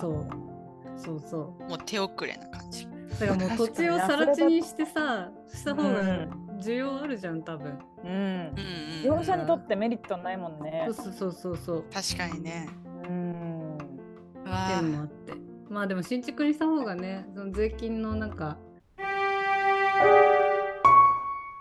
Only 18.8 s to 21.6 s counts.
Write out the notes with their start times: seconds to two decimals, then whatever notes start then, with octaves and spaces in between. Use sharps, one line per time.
19.00 G4
20.00 G#4 D5 F#5
20.85 C#6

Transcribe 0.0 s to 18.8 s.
そう。もそうそう。もう手遅れな感じ。だからもう土地をさら地にしてさした方が需要あるじゃん多分。うんうんうん業者にとってメリットないもんねそうそうそうそう確かにね。うんうわっていうのもあってまあでも新築にした方がねその税金のなんか